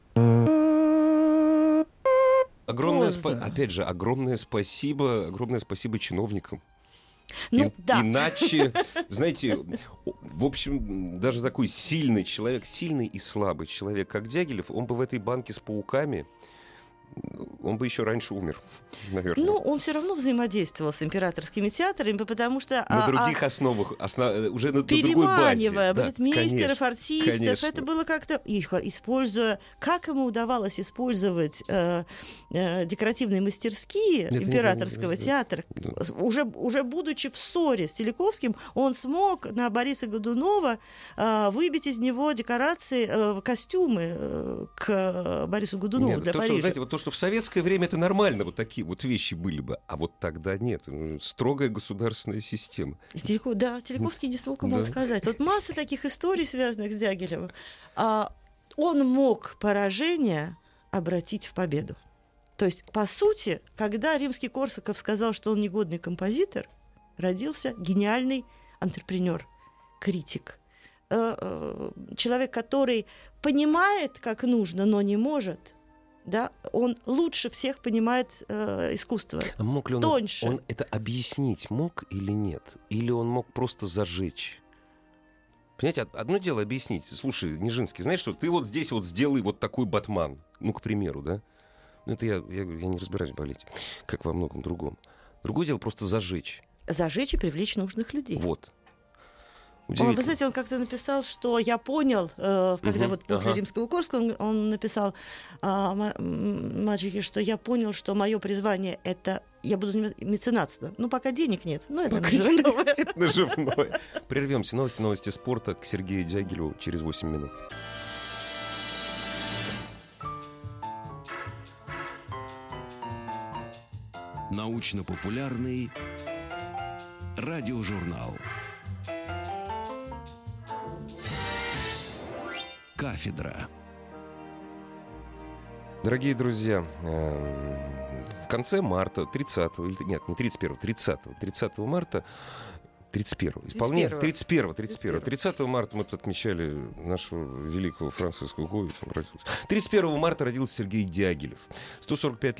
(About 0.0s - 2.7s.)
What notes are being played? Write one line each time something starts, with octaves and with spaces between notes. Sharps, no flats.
A#2
D#4
C5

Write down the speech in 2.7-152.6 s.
огромное поздно. спа- Опять же, огромное спасибо, огромное спасибо чиновникам. Ну, Ин- да. Иначе, знаете, в общем, даже такой сильный человек, сильный и слабый человек, как Дягилев, он бы в этой банке с пауками, он бы еще раньше умер, наверное. Ну, он все равно взаимодействовал с императорскими театрами, потому что... на а, других а, основах, осно- э, уже на, на другой базе. переманивая Да, балетмейстеров, конечно, артистов, конечно. это было как-то их используя, как ему удавалось использовать э, э, декоративные мастерские Это императорского не- не- театра, Да. уже уже будучи в ссоре с Телековским, он смог на Бориса Годунова э, выбить из него декорации, э, костюмы э, к Борису Годунову Нет, для то, что, Парижа. знаете, вот то, что в советское время это нормально, вот такие вот вещи были бы, а вот тогда нет. Ну, Строгая государственная система. И Телеков- да, Телековский не смог ему Да. отказать. Вот масса таких историй, связанных с Дягилевым. А он мог поражение обратить в победу. То есть, по сути, когда римский Корсаков сказал, что он негодный композитор, родился гениальный антрепренер, критик. Э, э, Человек, который понимает, как нужно, но не может. Да, он лучше всех понимает э, искусство. А мог ли он, Тоньше. он это объяснить мог или нет? Или он мог просто зажечь? Понимаете, од- одно дело объяснить. Слушай, Нижинский, знаешь что, ты вот здесь вот сделай вот такой батман. Ну, к примеру, да? Ну, это я, я, я не разбираюсь в балете, как во многом другом. Другое дело просто зажечь. Зажечь и привлечь нужных людей. Вот. Он, Удивительно. вы знаете, он как-то написал, что я понял, э, когда Мгм, вот после ага. римского Корского он, он написал а, ма- м, мачехе, что я понял, что мое призвание это я буду заниматься меценатством. Ну, пока денег нет. Ну, это Пока наживное. Наживное. Прервемся. Новости, новости спорта к Сергею Дягилеву через 8 минут. Научно-популярный радиожурнал. Кафедра. Дорогие друзья, э, в конце марта, 30 или нет, не 31 30 30 марта 31 исполнение 31 31 30 марта мы тут отмечали нашего великого французского Гуи 31 марта родился Сергей Дягилев. 145